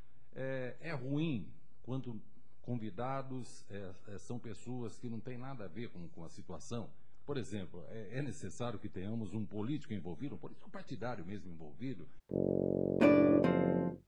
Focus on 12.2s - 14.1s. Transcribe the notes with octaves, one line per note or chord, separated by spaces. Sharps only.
F#1
A2 D4 D5
F3 C4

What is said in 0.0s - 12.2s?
é, é ruim quando convidados é, é, são pessoas que não têm nada a ver com, com a situação? Por exemplo, é, é necessário que tenhamos um político envolvido, um político partidário mesmo envolvido,